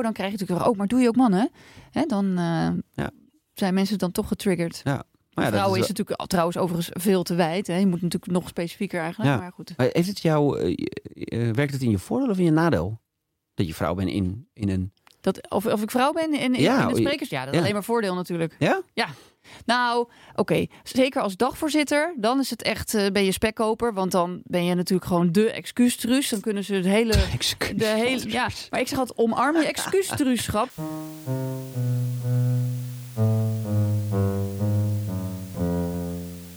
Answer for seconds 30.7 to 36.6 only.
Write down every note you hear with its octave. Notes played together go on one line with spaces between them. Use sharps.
D#3
C3
B2
B2
A2
G#2
G2
G#2
F#2
F2